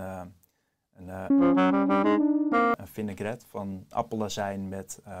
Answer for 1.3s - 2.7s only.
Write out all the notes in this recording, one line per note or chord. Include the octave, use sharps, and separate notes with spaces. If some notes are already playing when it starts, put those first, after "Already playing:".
Already playing: C#4
F3
F#3
G3
G3 D4
G#3 D#4
D4
A#3 C4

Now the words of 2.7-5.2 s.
een vinaigrette van appelazijn met